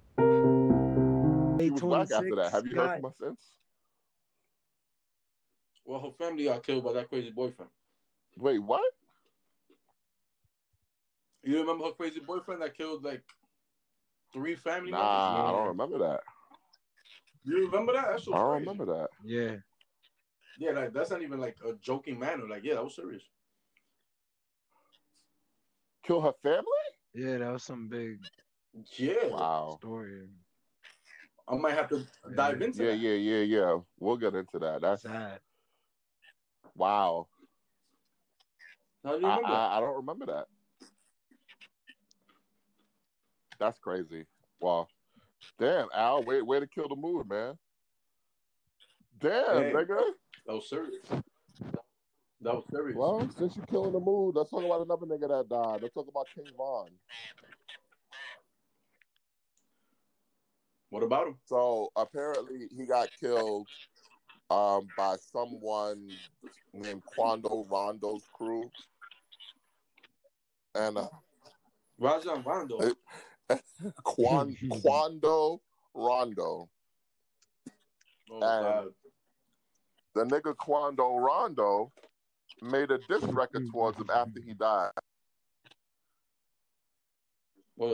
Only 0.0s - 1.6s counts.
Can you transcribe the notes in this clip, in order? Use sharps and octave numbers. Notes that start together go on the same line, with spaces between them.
C3 A#4
C3
C2
C3
D#3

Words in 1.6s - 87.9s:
she was black after that. Have you heard got- from her since? Well, her family got killed by that crazy boyfriend. Wait, what? You remember her crazy boyfriend that killed like three family Nah, members? I don't remember that. You remember that? That's so I don't crazy. remember that. Yeah. Yeah, like, that's not even like a joking manner. Like, yeah, that was serious. Kill her family? Yeah, that was some big Yeah, Wow. story. I might have to dive into Yeah, that. yeah, yeah, yeah. We'll get into that. That's Sad. wow. How do you I, remember? that? I, I don't remember that. That's crazy. Wow. Damn, Al, way, way to kill the mood, man. Damn, Hey. nigga. That was serious. That was serious. Well, since you're killing the mood, let's talk about another nigga that died. Let's talk about King Von. What about him? So apparently he got killed um, by someone named Quando Rondo's crew. And uh, Rajon Rondo. Quan, Quando Rondo. Oh, and- God. The nigga Quando Rondo made a diss record hmm. towards him after he died. What